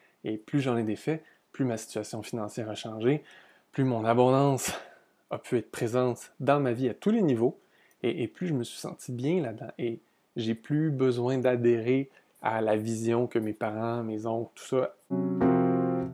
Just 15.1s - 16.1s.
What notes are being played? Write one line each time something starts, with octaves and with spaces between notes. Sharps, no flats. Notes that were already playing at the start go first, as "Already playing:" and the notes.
Already playing: C3 F#3 C#4 F#4
C3 F3 C4 F#4 A#4